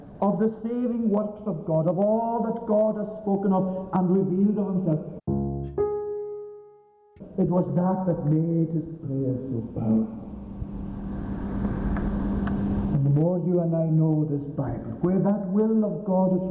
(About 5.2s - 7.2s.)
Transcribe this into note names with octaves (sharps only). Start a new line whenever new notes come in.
C#2
G#4